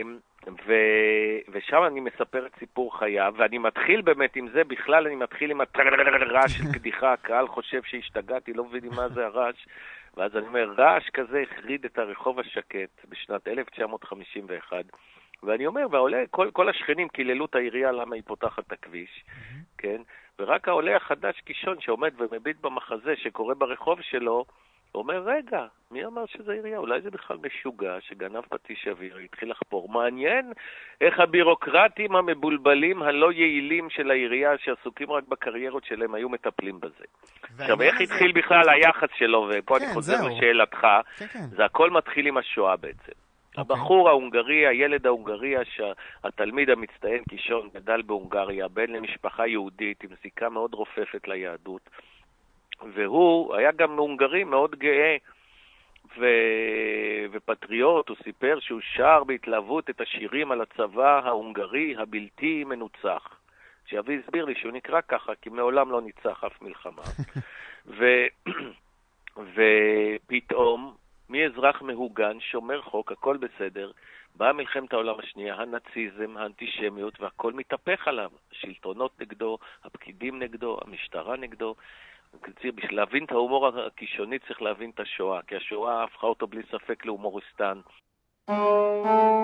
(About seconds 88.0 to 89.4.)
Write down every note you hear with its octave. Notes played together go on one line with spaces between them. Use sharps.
G#3
A3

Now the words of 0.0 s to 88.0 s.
ו... ושם אני מספר את סיפור חייו, ואני מתחיל באמת עם זה, בכלל אני מתחיל עם הרעש של קדיחה, הקהל חושב שהשתגעתי, לא מבינים מה זה הרעש, ואז אני אומר, רעש כזה החריד את הרחוב השקט בשנת 1951, ואני אומר, והעולה, כל, כל השכנים קיללו את העירייה למה היא פותחת את הכביש. כן? ורק העולה החדש קישון שעומד ומביט במחזה שקורה ברחוב שלו, אומר, רגע, מי אמר שזה עירייה? אולי זה בכלל משוגע שגנב פטיש אוויר, התחיל לחפור. מעניין איך הבירוקרטים המבולבלים, הלא יעילים של העירייה, שעסוקים רק בקריירות שלהם, היו מטפלים בזה. עכשיו, איך זה... התחיל בכלל היחס שלו, ופה כן, אני חוזר זהו. לשאלתך, כן, כן. זה הכל מתחיל עם השואה בעצם. Okay. אוקיי. הבחור ההונגרי, הילד ההונגרי, התלמיד המצטיין קישון, גדל בהונגריה, בן למשפחה יהודית עם זיקה מאוד רופפת ליהדות. והוא היה גם הונגרי מאוד גאה ו... ופטריוט, הוא סיפר שהוא שר בהתלהבות את השירים על הצבא ההונגרי הבלתי מנוצח. שאבי הסביר לי שהוא נקרא ככה, כי מעולם לא ניצח אף מלחמה. ו... ופתאום, מאזרח מהוגן, שומר חוק, הכל בסדר, באה מלחמת העולם השנייה, הנאציזם, האנטישמיות, והכל מתהפך עליו. השלטונות נגדו, הפקידים נגדו, המשטרה נגדו. בשביל להבין את ההומור הקישוני צריך להבין את השואה, כי השואה הפכה אותו בלי ספק להומוריסטן,